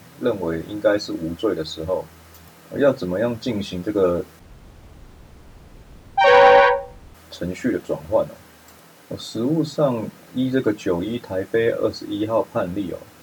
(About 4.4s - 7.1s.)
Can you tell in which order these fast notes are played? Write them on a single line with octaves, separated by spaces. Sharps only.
G5 A#5 C#5 B4